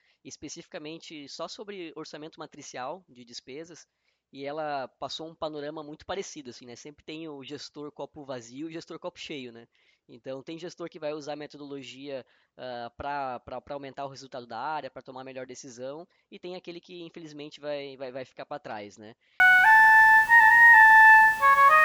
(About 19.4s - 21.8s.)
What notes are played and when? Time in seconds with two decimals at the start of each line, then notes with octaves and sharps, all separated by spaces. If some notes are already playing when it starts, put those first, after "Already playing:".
Already playing: F#5
19.64 A5
20.29 A#5
20.40 A5
20.50 A#5
20.73 A5
21.42 C#5
21.55 C#5
21.69 D#5